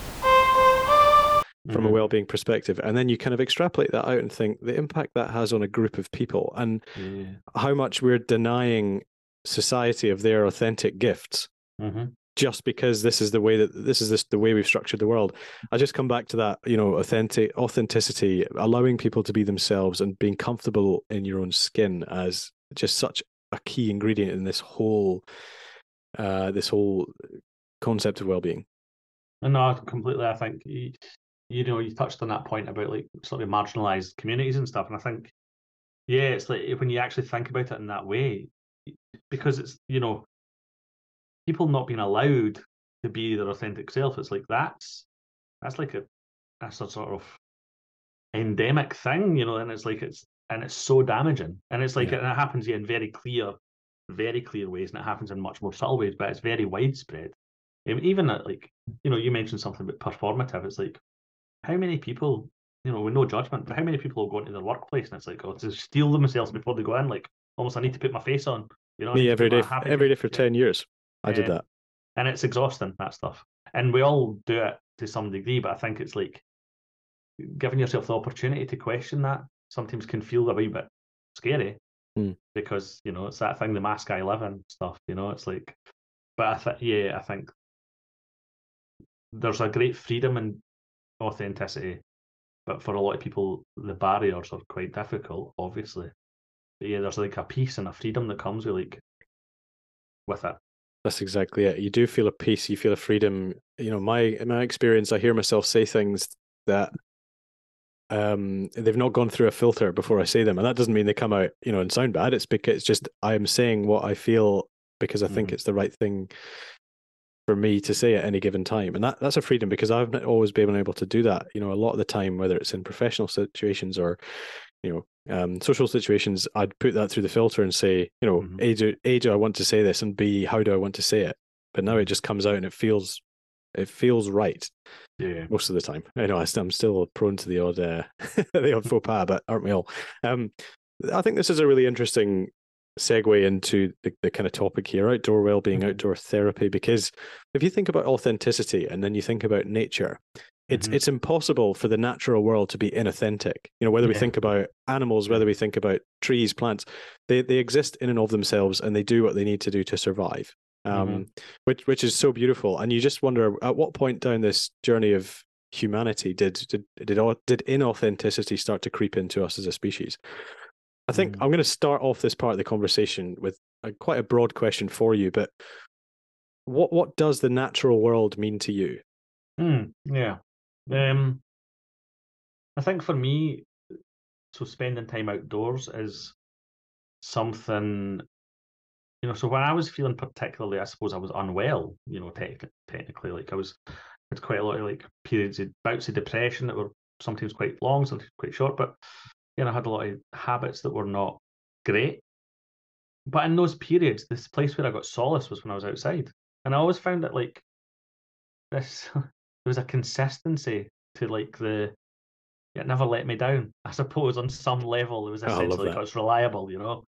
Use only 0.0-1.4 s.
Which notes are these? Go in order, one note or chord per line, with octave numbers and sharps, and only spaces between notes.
C5
C5
D5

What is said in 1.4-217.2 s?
from mm-hmm. a well-being perspective and then you kind of extrapolate that out and think the impact that has on a group of people and yeah. how much we're denying society of their authentic gifts mm-hmm. Just because this is the way that this is this the way we've structured the world i just come back to that you know authentic authenticity allowing people to be themselves and being comfortable in your own skin as just such a key ingredient in this whole uh, this whole concept of well-being. No, completely. I think you, you know you touched on that point about like sort of marginalized communities and stuff, and I think yeah, it's like when you actually think about it in that way, because it's you know people not being allowed to be their authentic self. It's like that's that's like a that's a sort of endemic thing, you know, and it's like it's and it's so damaging. And it's like, yeah. and it happens in very clear, very clear ways, and it happens in much more subtle ways, but it's very widespread. even at like, you know, you mentioned something about performative. It's like, how many people, you know, with no judgment, but how many people will go into their workplace and it's like, oh, to steal themselves before they go in, like, almost I need to put my face on. You know, me every day, every day for ten years. I did Um, that. and it's exhausting that stuff. And we all do it to some degree, but I think it's like giving yourself the opportunity to question that sometimes can feel a wee bit scary Hmm. because you know it's that thing, the mask I live in stuff. You know, it's like, but I think yeah, I think there's a great freedom and authenticity, but for a lot of people, the barriers are quite difficult, obviously. But yeah, there's like a peace and a freedom that comes with like with it. That's exactly it. You do feel a peace, you feel a freedom. You know, my in my experience, I hear myself say things that um they've not gone through a filter before I say them. And that doesn't mean they come out, you know, and sound bad. It's because it's just I am saying what I feel because I think Mhm. it's the right thing for me to say at any given time. And that that's a freedom because I've not always been able to do that. You know, a lot of the time, whether it's in professional situations or, you know, um, social situations, I'd put that through the filter and say, you know, Mhm. A, do, A, do I want to say this? And B, how do I want to say it? But now it just comes out and it feels it feels right Yeah. most of the time. I know I I'm still prone to the odd uh, the odd faux pas, but aren't we all? Um, I think this is a really interesting segue into the, the kind of topic here: outdoor well-being, Mhm. outdoor therapy. Because if you think about authenticity and then you think about nature, it's Mhm. it's impossible for the natural world to be inauthentic. You know, whether we think about animals, whether we think about trees, plants, they they exist in and of themselves, and they do what they need to do to survive. Um, Mhm. which which is so beautiful, and you just wonder at what point down this journey of humanity did did did au- did inauthenticity start to creep into us as a species? I think Mm. I'm going to start off this part of the conversation with a, quite a broad question for you, but what what does the natural world mean to you? Mm, yeah. Um, I think for me, so spending time outdoors is something, you know. So when I was feeling particularly, I suppose I was unwell. You know, tech technically, like I was had quite a lot of like periods of bouts of depression that were sometimes quite long, sometimes quite short. But you know, I had a lot of habits that were not great. But in those periods, this place where I got solace was when I was outside, and I always found that like this there was a consistency to like the it never let me down. I suppose on some level it was Oh, I sense love of like oh, it's reliable, you know.